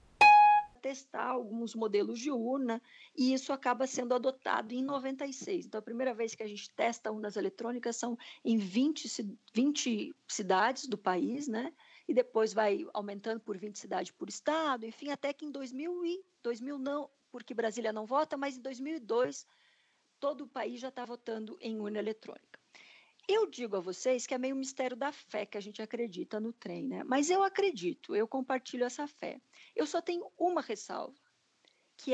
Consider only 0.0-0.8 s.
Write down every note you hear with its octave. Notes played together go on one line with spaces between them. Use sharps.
G#5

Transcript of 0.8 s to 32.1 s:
testar alguns modelos de urna, e isso acaba sendo adotado em 96. Então, a primeira vez que a gente testa urnas eletrônicas são em 20, 20 cidades do país, né? E depois vai aumentando por 20 cidades por estado, enfim, até que em 2000, e, 2000 não, porque Brasília não vota, mas em 2002 todo o país já está votando em urna eletrônica. Eu digo a vocês que é meio mistério da fé que a gente acredita no trem, né? Mas eu acredito, eu compartilho essa fé. Eu só tenho uma ressalva, que